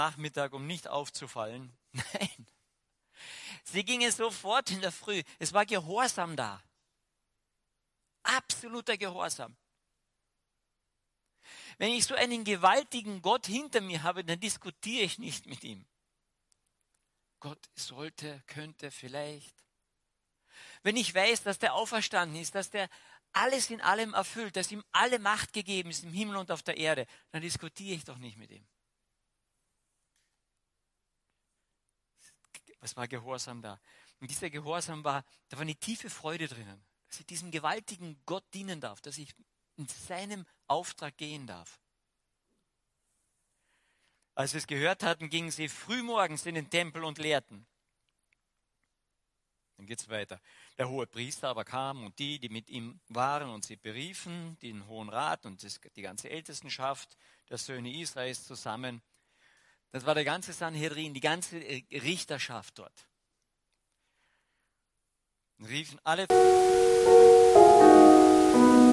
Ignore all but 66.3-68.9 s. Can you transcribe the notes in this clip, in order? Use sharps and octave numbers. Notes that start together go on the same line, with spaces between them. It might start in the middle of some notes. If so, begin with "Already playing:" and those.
Already playing: F#4 A#4
F#4 A#4
F4 G#4
D#4 F#4
B3 D#4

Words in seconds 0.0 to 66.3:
Nachmittag, um nicht aufzufallen. Nein. Sie gingen sofort in der Früh. Es war Gehorsam da. Absoluter Gehorsam. Wenn ich so einen gewaltigen Gott hinter mir habe, dann diskutiere ich nicht mit ihm. Gott sollte, könnte, vielleicht. Wenn ich weiß, dass der auferstanden ist, dass der alles in allem erfüllt, dass ihm alle Macht gegeben ist im Himmel und auf der Erde, dann diskutiere ich doch nicht mit ihm. Was war Gehorsam da? Und dieser Gehorsam war, da war eine tiefe Freude drinnen, dass ich diesem gewaltigen Gott dienen darf, dass ich in seinem Auftrag gehen darf. Als sie es gehört hatten, gingen sie frühmorgens in den Tempel und lehrten. Dann geht's weiter. Der hohe Priester aber kam und die, die mit ihm waren, und sie beriefen den Hohen Rat und die ganze Ältestenschaft der Söhne Israels zusammen. Das war der ganze Sanhedrin, die ganze Richterschaft dort. Und riefen alle